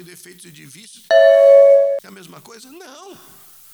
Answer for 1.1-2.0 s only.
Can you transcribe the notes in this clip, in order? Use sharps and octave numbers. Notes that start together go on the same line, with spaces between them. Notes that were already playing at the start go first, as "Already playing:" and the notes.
C#5 E5